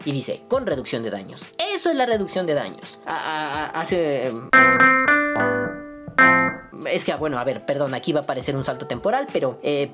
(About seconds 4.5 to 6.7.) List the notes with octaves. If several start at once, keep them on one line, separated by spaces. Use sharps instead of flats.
A2 F3 B3 C4
C4
D4
A2 G3 B3
A2 F3 C4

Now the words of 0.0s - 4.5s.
Y dice, con reducción de daños. Eso es la reducción de daños. Hace,